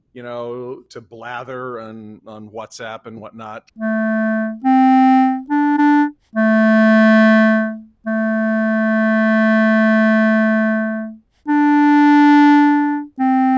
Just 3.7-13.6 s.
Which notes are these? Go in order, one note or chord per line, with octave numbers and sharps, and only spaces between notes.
A3
C4
D4
D4
A3
A3
D4
C4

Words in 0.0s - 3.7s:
you know, to blather on on WhatsApp and whatnot.